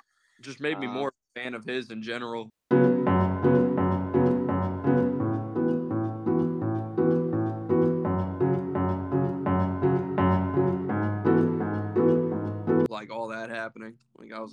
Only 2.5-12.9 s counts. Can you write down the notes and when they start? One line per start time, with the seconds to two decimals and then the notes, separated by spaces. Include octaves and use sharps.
2.71 C#3 F#3 B3
3.07 F#2
3.43 C#3 F#3 B3
3.78 F#2
4.14 C#3 F#3 B3
4.49 F#2
4.84 C#3 F#3 B3
5.20 A2
5.55 E3 B3 F#4
5.90 A2
6.26 E3 B3 F#4
6.61 A2
6.97 E3 B3 F#4
7.33 A2
7.69 E3 B3 F#4
8.05 F#2
8.40 C#3 F#3
8.75 F#2
9.12 C#3 F#3
9.46 F#2
9.82 C#3 F#3
10.18 F#2
10.54 C#3 F#3
10.89 G#2
11.25 E3 B3 F#4 A4
11.60 G#2
11.95 E3 B3 F#4 A4
12.31 G#2
12.67 E3 B3 F#4 A4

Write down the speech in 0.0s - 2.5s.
Just made me Um, more fan of his in general.